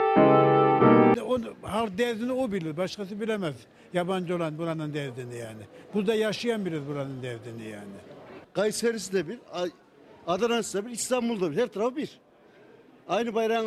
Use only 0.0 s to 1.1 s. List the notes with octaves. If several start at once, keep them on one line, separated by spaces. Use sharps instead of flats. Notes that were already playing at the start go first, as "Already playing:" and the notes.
Already playing: G4 A4
C#3 E3 G#3
B2 G3 A#3 D#4 G4 A4